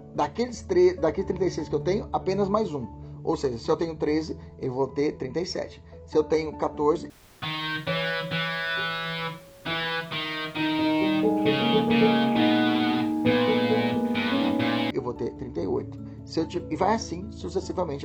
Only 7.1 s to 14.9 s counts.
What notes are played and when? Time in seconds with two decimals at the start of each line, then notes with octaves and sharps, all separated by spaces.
7.43 D#3
7.87 E3 C#5
8.31 E3
8.77 G4
9.66 E3 E4
10.12 D#3
10.56 D#3 D#4
10.79 D#4
11.01 G3
11.23 G#3
11.45 C#3 G#3
11.60 A#3
11.73 G#3
11.87 C#3 A#3
12.01 G#3
12.35 B2 D#4
13.25 A#2 B3
13.47 G#3
13.70 G#3
13.93 A#3
14.15 G2
14.31 C#4
14.37 D#4
14.59 A#2 E4